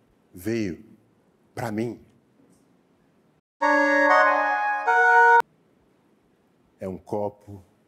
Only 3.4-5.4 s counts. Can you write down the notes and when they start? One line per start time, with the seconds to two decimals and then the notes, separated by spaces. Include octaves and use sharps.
3.62 D4 C#5 A#5
4.10 C#5 D#5 F#5 C6
4.26 G#5
4.87 A#4 F#5